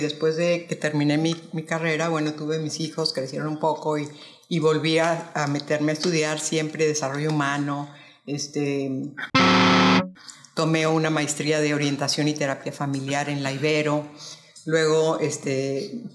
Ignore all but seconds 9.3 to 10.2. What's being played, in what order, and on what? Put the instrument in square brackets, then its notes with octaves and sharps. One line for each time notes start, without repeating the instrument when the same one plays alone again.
[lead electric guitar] F#3 C4